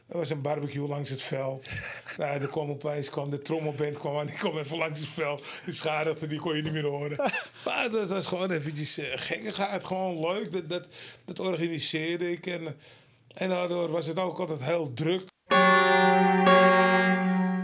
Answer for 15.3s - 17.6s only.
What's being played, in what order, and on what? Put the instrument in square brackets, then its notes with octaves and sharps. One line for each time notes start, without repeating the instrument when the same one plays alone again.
[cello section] F#3 [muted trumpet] D4 [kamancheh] G4 [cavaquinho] C#5
[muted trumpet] A#3 [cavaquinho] C#5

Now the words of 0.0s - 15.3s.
Er was een barbecue langs het veld. nou, er kwam opeens kwam de trommelband kwam aan. Die kwam even langs het veld. Die schadigde, die kon je niet meer horen. maar dat was gewoon eventjes uh, gekkigheid. Gewoon leuk. Dat, dat, dat organiseerde ik. En, en daardoor was het ook altijd heel druk.